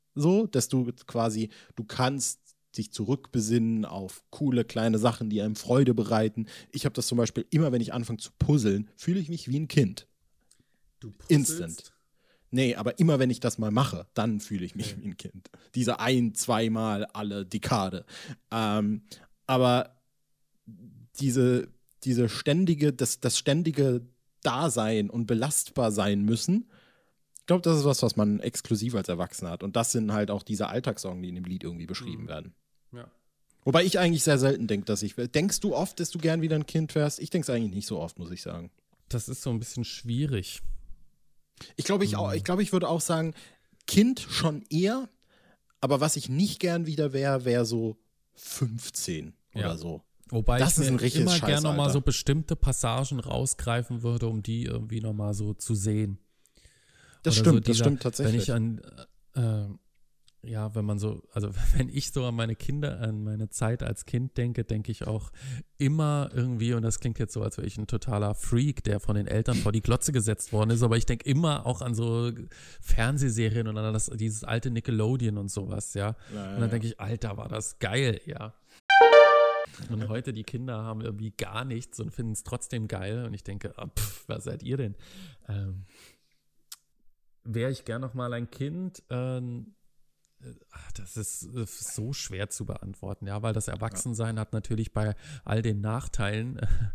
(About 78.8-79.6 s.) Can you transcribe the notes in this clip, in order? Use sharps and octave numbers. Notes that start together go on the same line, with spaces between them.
G5
A#4
D5